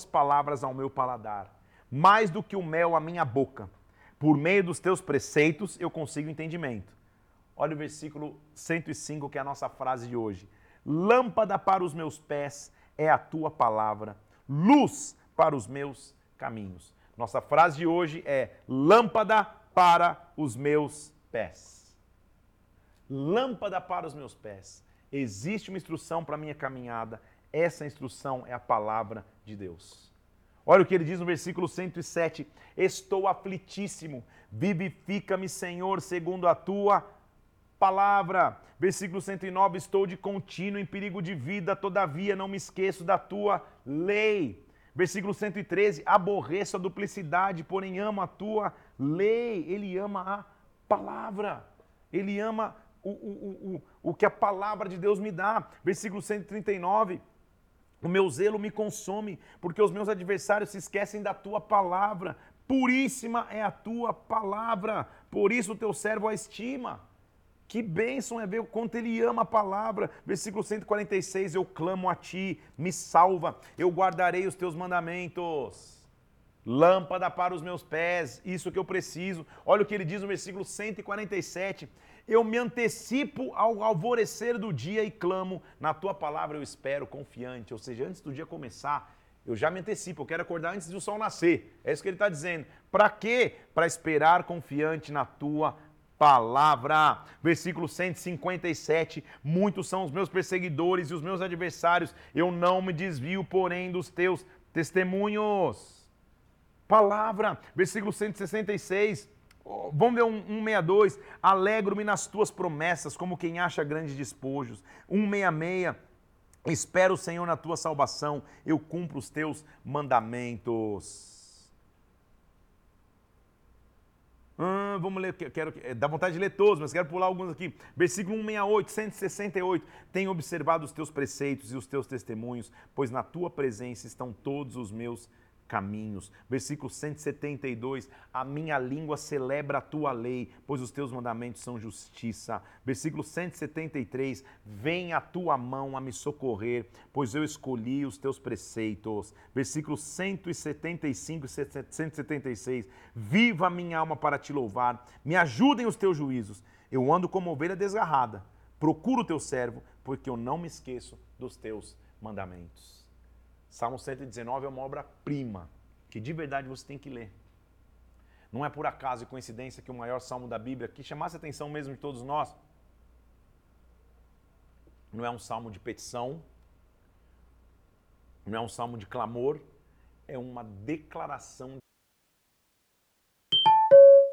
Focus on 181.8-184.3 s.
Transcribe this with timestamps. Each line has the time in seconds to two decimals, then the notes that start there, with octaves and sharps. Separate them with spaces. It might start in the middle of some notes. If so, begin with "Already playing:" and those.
183.52 G7
183.66 A5
183.91 C#5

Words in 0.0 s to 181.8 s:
palavras ao meu paladar, mais do que o mel à minha boca. Por meio dos teus preceitos eu consigo entendimento. Olha o versículo 105, que é a nossa frase de hoje. Lâmpada para os meus pés é a tua palavra, luz para os meus caminhos. Nossa frase de hoje é: lâmpada para os meus pés. Lâmpada para os meus pés. Existe uma instrução para a minha caminhada. Essa instrução é a palavra de Deus. Olha o que ele diz no versículo 107: Estou aflitíssimo, vivifica-me, Senhor, segundo a tua palavra. Versículo 109: Estou de contínuo em perigo de vida, todavia não me esqueço da tua lei. Versículo 113: Aborreço a duplicidade, porém amo a tua lei. Ele ama a palavra. Ele ama o, o, o, o que a palavra de Deus me dá. Versículo 139. O meu zelo me consome, porque os meus adversários se esquecem da tua palavra. Puríssima é a tua palavra, por isso o teu servo a estima. Que bênção é ver o quanto ele ama a palavra. Versículo 146, eu clamo a ti, me salva, eu guardarei os teus mandamentos. Lâmpada para os meus pés, isso que eu preciso. Olha o que ele diz no versículo 147. Eu me antecipo ao alvorecer do dia e clamo, na tua palavra eu espero confiante. Ou seja, antes do dia começar, eu já me antecipo, eu quero acordar antes do sol nascer. É isso que ele está dizendo. Para quê? Para esperar confiante na tua palavra palavra. Versículo 157. Muitos são os meus perseguidores e os meus adversários. Eu não me desvio, porém, dos teus testemunhos. Palavra. Versículo 166. Vamos ver um 162. Alegro-me nas tuas promessas, como quem acha grandes despojos. 166. Espero o Senhor na tua salvação, eu cumpro os teus mandamentos. Ah, vamos ler, quero, é, dá vontade de ler todos, mas quero pular alguns aqui. Versículo 168, 168. Tenho observado os teus preceitos e os teus testemunhos, pois na tua presença estão todos os meus caminhos. Versículo 172: A minha língua celebra a tua lei, pois os teus mandamentos são justiça. Versículo 173: Vem a tua mão a me socorrer, pois eu escolhi os teus preceitos. Versículo 175 e 176: Viva a minha alma para te louvar, me ajudem os teus juízos. Eu ando como ovelha desgarrada, procuro o teu servo, porque eu não me esqueço dos teus mandamentos. Salmo 119 é uma obra-prima que de verdade você tem que ler. Não é por acaso e coincidência que o maior salmo da Bíblia, que chamasse a atenção mesmo de todos nós, não é um salmo de petição, não é um salmo de clamor, é uma declaração